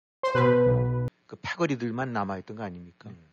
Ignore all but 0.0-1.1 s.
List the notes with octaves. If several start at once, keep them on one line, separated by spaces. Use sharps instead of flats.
C5
B2 B4
B1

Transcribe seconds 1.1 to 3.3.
그 패거리들만 남아 있던 거 아닙니까? 음.